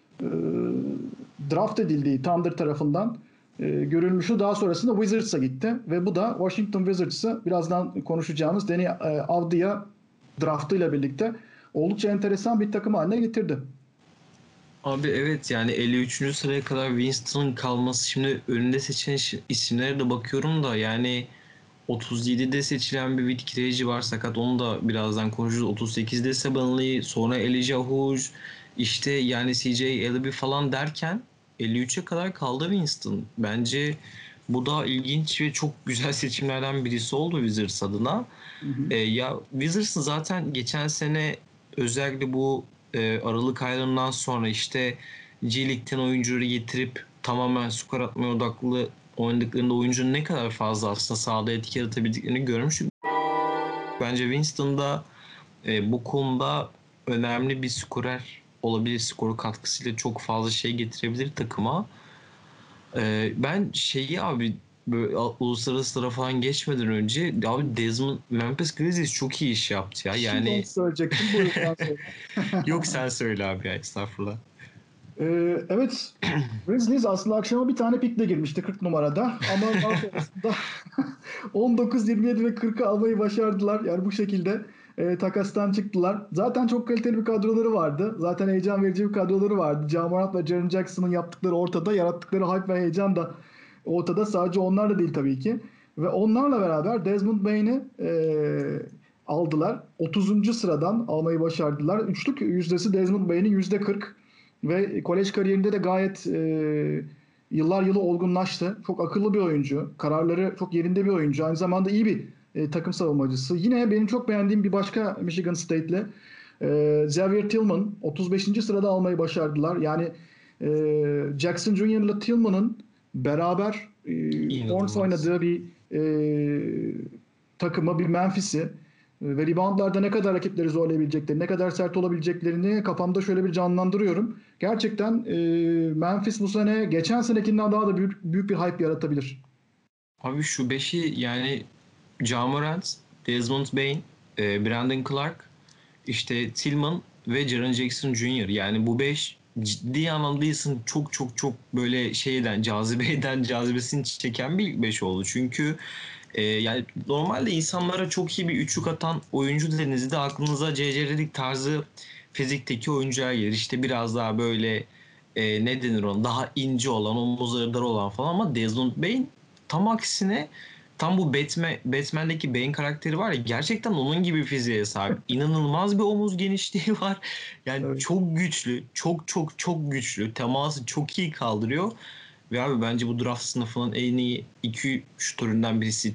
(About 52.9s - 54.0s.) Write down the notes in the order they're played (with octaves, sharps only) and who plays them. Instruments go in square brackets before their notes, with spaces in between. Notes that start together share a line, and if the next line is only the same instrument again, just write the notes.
[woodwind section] D#3 E3 [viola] D4 G4 [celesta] A4 G5 [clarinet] B5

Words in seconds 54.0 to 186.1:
Bence Winston da e, bu konuda önemli bir skorer olabilir. Skoru katkısıyla çok fazla şey getirebilir takıma. E, ben şeyi abi böyle uluslararası falan geçmeden önce abi Desmond Memphis Grizzlies çok iyi iş yaptı ya. Yani Şimdi söyleyecektim buyur Yok sen söyle abi ya estağfurullah. Ee, evet Grizzlies aslında akşama bir tane pikle girmişti 40 numarada ama daha sonrasında 19, 27 ve 40'ı almayı başardılar. Yani bu şekilde e, takastan çıktılar. Zaten çok kaliteli bir kadroları vardı. Zaten heyecan verici bir kadroları vardı. Jamarant ve Jaren Jackson'ın yaptıkları ortada. Yarattıkları hype ve heyecan da ortada. Sadece onlar da değil tabii ki. Ve onlarla beraber Desmond Bain'i e, aldılar. 30. sıradan almayı başardılar. Üçlük yüzdesi Desmond Bain'in %40 ve kolej kariyerinde de gayet e, yıllar yılı olgunlaştı. Çok akıllı bir oyuncu. Kararları çok yerinde bir oyuncu. Aynı zamanda iyi bir e, takım savunmacısı. Yine benim çok beğendiğim bir başka Michigan State'li e, Xavier Tillman 35. sırada almayı başardılar. Yani e, Jackson Jr. ile Tillman'ın beraber e, Horns oynadığı bir e, takımı, bir Memphis'i ve reboundlarda ne kadar rakipleri zorlayabileceklerini, ne kadar sert olabileceklerini kafamda şöyle bir canlandırıyorum. Gerçekten e, Memphis bu sene geçen senekinden daha da büyük, büyük bir hype yaratabilir. Abi şu beşi yani Jamorant, Desmond Bain, e, Brandon Clark, işte Tillman ve Jaren Jackson Jr. Yani bu beş ciddi anlamda çok çok çok böyle şeyden cazibeden cazibesini çeken bir ilk beş oldu. Çünkü e, yani normalde insanlara çok iyi bir üçlük atan oyuncu denizde aklınıza C.C. Tarzı fizikteki oyuncular gelir. İşte biraz daha böyle e, ne denir ona daha ince olan, omuzları dar olan falan ama Desmond Bain tam aksine tam bu Batman, Batman'deki Bane karakteri var ya gerçekten onun gibi fiziğe sahip. İnanılmaz bir omuz genişliği var. Yani evet. çok güçlü, çok çok çok güçlü. Teması çok iyi kaldırıyor. Ve abi bence bu draft sınıfının en iyi 2 şutöründen birisi.